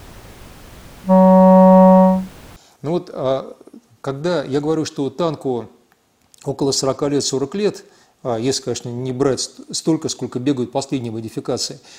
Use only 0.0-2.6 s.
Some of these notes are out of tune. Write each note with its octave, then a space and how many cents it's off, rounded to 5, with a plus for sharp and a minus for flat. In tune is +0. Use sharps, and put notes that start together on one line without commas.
F#3 +20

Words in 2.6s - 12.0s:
Но вот а, когда я говорю, что танку около 40 лет, 40 лет, а, если, конечно, не брать столько, сколько бегают последние модификации,